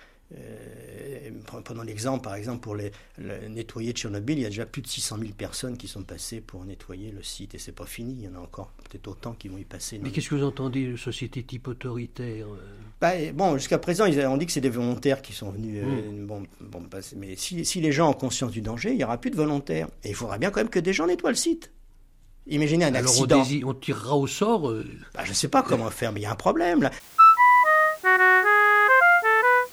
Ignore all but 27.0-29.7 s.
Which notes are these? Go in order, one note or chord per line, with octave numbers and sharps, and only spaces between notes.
E6
B5
D#5
F#4
F#4
G#4
C5
F5
A4
B4